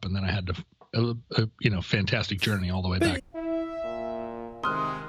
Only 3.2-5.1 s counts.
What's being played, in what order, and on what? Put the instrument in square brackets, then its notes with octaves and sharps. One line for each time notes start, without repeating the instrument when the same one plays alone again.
[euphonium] E4 [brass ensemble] E5
[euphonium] A#2
[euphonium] C3 [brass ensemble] D#3 G#3 [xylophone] C6 F6 F#6 [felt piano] D#6